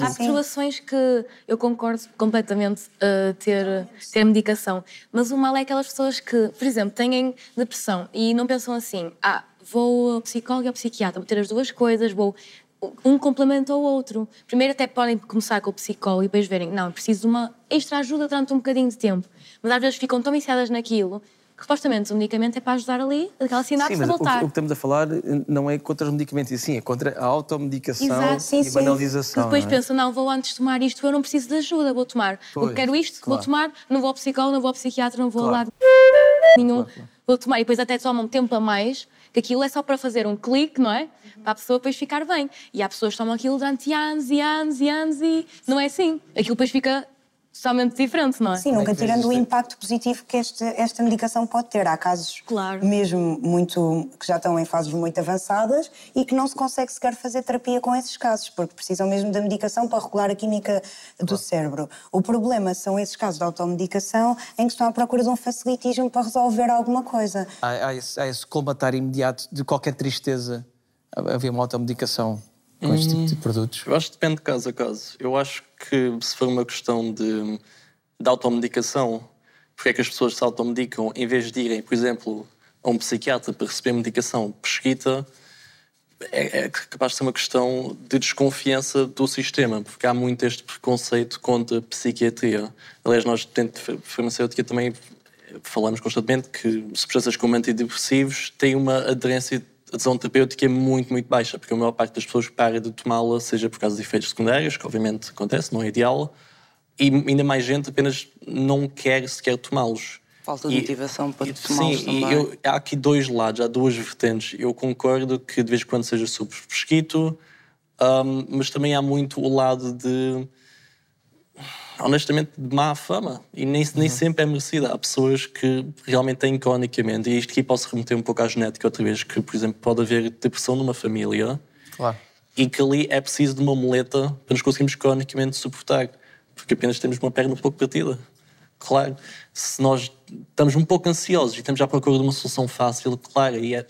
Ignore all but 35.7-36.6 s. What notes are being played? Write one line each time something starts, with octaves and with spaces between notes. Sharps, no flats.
C5
D5
E5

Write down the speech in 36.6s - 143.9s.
nenhum, claro. vou tomar. E depois até tomam tempo a mais, que aquilo é só para fazer um clique, não é? Para a pessoa depois ficar bem. E há pessoas que tomam aquilo durante anos e anos e anos e não é assim. Aquilo depois fica totalmente diferente, não é? Sim, nunca tirando o impacto positivo que este, esta medicação pode ter. Há casos mesmo muito que já estão em fases muito avançadas e que não se consegue sequer fazer terapia com esses casos, porque precisam mesmo da medicação para regular a química do cérebro. O problema são esses casos de automedicação em que estão à procura de um facilitismo para resolver alguma coisa. Há, há esse, há esse colmatar imediato de qualquer tristeza. Havia uma automedicação com este tipo de produtos. Eu acho que depende de caso a caso. Eu acho que se for uma questão de, de automedicação, porque é que as pessoas se automedicam em vez de irem, por exemplo, a um psiquiatra para receber medicação prescrita, é, é capaz de ser uma questão de desconfiança do sistema, porque há muito este preconceito contra a psiquiatria. Aliás, nós dentro de farmacêutica também falamos constantemente que substâncias como antidepressivos têm uma aderência adesão terapêutica é muito, muito baixa, porque a maior parte das pessoas para de tomá-la, seja por causa de efeitos secundários, que obviamente acontece, não é ideal, e ainda mais gente apenas não quer sequer tomá-los. Falta de E- motivação para tomá-los Sim, também. e eu, há aqui dois lados, há duas vertentes. Eu concordo que de vez em quando seja super prescrito, hum, mas também há muito o lado de, honestamente, de má fama. E nem, nem sempre é merecida. Há pessoas que realmente têm cronicamente, e isto aqui posso remeter um pouco à genética outra vez, que, por exemplo, pode haver depressão numa família Claro. e que ali é preciso de uma muleta para nos conseguirmos cronicamente suportar, porque apenas temos uma perna um pouco partida. Claro, se nós estamos um pouco ansiosos e estamos à procura de uma solução fácil, claro, aí é-